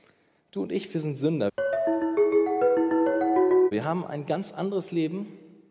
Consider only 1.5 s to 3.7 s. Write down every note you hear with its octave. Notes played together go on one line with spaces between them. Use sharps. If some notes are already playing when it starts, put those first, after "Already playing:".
C#5
E5
E4
E4
G#4
G#4
F#5
B4
E4
E4
C#5
F#5
F#4
F#4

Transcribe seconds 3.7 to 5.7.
Wir haben ein ganz anderes Leben,